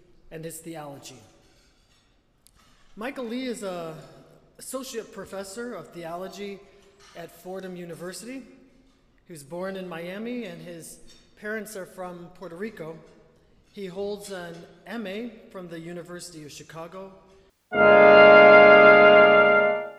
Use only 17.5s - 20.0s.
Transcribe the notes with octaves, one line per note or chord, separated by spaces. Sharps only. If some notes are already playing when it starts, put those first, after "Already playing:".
G1 G#3 A#3 D4 F5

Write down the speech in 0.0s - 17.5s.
and his theology. Michael Lee is a associate professor of theology at Fordham University. He was born in Miami, and his parents are from Puerto Rico. He holds an MA from the University of Chicago